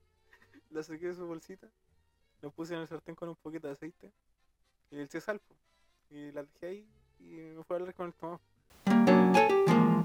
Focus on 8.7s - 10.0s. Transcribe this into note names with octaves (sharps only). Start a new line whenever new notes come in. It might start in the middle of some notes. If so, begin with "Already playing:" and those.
G3 A#3
F#3 A#3 C#4 D4 C#5
A4 A#4 C#5 G#5 A5
G4
E3 F3 G#3 A#3